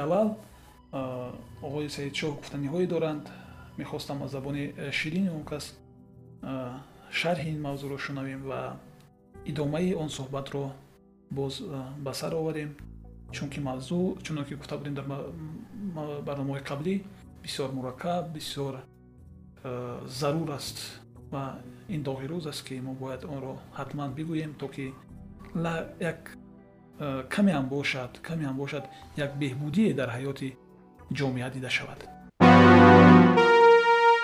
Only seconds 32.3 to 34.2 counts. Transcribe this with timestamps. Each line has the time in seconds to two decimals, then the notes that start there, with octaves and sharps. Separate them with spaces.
32.40 G2 F3 B3 F#4
33.37 A#4